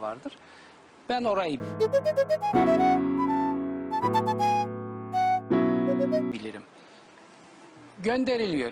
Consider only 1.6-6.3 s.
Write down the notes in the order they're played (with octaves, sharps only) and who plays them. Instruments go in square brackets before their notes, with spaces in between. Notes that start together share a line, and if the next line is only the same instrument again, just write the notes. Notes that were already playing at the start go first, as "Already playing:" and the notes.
Already playing: [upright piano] G#2 E3 A3 D#4
[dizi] A4
C#5
D#5
C#5
D#5
G#5
[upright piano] E2 C#3 F#3 C#4 E4 [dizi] F#5
[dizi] E5
F#5
B5
A5
A5
[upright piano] A2 F#3 B3 [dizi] B5
[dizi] A5
A5
G#5
F#5
[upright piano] B2 F#3 C#4 E4
[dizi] C#5
C#5
D#5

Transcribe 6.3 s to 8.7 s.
bilirim. Gönderiliyor.